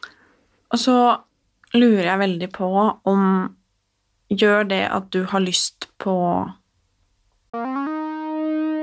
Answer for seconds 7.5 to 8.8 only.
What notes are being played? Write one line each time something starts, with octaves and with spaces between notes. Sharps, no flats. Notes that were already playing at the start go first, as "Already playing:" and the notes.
A#3
C4
C#4
D#4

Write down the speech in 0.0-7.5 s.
Og så lurer jeg veldig på om Gjør det at du har lyst på